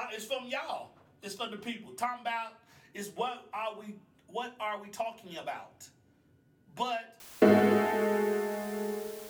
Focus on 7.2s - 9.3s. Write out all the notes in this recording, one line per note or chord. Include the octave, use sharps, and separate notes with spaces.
G#3 A3 F#4 A4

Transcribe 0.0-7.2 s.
it's from y'all. It's from the people. Tom Bout is what are we what are we talking about? But